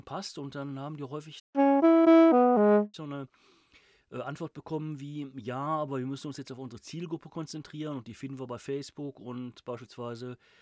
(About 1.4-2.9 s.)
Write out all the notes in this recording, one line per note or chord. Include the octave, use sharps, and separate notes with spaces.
C#4
E4
E4
B3
G#3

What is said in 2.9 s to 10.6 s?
so eine äh, Antwort bekommen wie, ja, aber wir müssen uns jetzt auf unsere Zielgruppe konzentrieren und die finden wir bei Facebook und beispielsweise